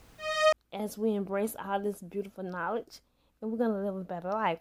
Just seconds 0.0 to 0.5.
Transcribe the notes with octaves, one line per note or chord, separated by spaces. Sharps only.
D#5